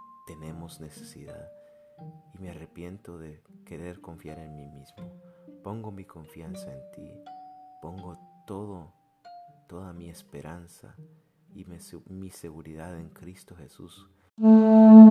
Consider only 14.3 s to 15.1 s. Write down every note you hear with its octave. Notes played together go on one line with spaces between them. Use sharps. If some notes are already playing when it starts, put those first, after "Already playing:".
A3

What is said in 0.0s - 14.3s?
tenemos necesidad y me arrepiento de querer confiar en mí mismo. Pongo mi confianza en ti, pongo todo, toda mi esperanza y mi seguridad en Cristo Jesús